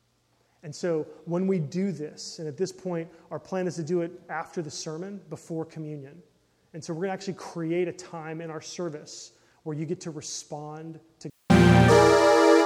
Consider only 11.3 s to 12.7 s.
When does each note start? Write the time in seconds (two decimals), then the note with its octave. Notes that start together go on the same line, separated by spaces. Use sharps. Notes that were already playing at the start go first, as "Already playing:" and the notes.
11.50 E2 A#2 F3 G3 G5
11.88 E4 G#4 A#4 D5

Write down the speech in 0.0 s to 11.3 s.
And so when we do this, and at this point, our plan is to do it after the sermon, before communion. And so we're going to actually create a time in our service where you get to respond to